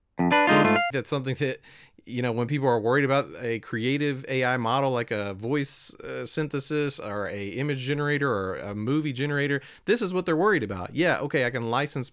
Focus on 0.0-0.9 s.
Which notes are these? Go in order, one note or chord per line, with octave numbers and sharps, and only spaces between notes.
F2
D4 B4
D3 G#3 D#4 F4
G#2 A3 F4
F5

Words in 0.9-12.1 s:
that's something that you know when people are worried about a creative ai model like a voice uh, synthesis or a image generator or a movie generator this is what they're worried about yeah okay i can license